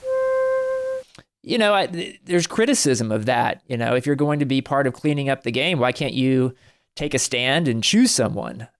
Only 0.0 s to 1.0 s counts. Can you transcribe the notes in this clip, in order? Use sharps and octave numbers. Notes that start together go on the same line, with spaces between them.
C5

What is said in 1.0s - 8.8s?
you know, I, there's criticism of that. You know, if you're going to be part of cleaning up the game, why can't you take a stand and choose someone?